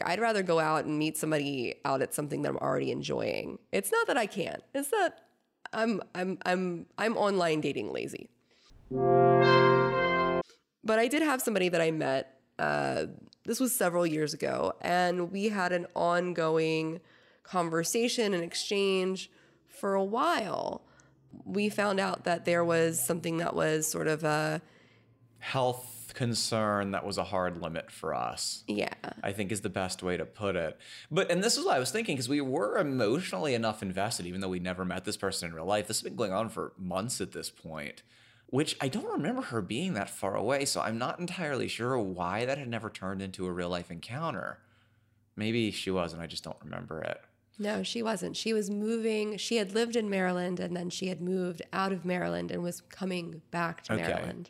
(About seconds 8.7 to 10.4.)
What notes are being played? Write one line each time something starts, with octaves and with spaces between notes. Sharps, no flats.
C3 F3 A#3
C5
F2 C3 F3 C5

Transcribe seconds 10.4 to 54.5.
But I did have somebody that I met. Uh, this was several years ago, and we had an ongoing conversation and exchange for a while. We found out that there was something that was sort of a Health concern that was a hard limit for us. yeah. I think is the best way to put it. But and this is what I was thinking because we were emotionally enough invested, even though we never met this person in real life. This has been going on for months at this point, which I don't remember her being that far away. So I'm not entirely sure why that had never turned into a real life encounter. Maybe she was, and I just don't remember it. No, she wasn't. She was moving. She had lived in Maryland and then she had moved out of Maryland and was coming back to Maryland.